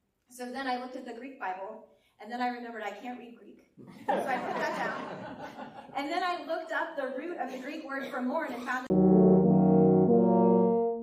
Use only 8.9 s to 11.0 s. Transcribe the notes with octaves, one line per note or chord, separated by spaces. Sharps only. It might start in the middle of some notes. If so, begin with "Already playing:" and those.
Already playing: D#2 D#3 F#3
A3
F#2 D#3 F#3 A#3
A#2 F#3 A#3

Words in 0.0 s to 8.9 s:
So then I looked at the Greek Bible, and then I remembered I can't read Greek. so I put that down. And then I looked up the root of the Greek word for mourn and found